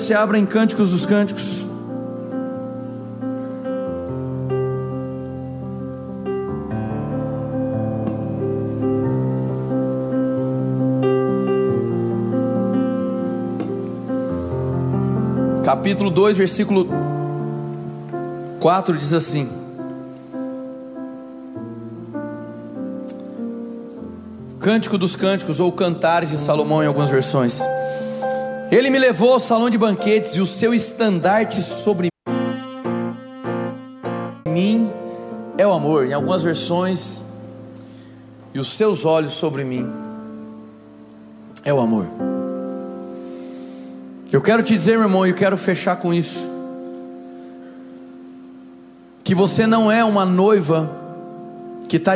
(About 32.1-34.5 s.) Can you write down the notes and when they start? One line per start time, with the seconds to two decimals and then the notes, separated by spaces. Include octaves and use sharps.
32.26 A#2 F3 A#3 C4
32.84 A#2 F3 A#3 C4
33.44 A#2 F3 A#3
34.03 A#2 F3 A#3 C#4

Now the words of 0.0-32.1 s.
você abra em Cânticos dos Cânticos. capítulo 2, versículo 4 diz assim: Cântico dos Cânticos ou Cantares de Salomão em algumas versões. Ele me levou ao salão de banquetes e o seu estandarte sobre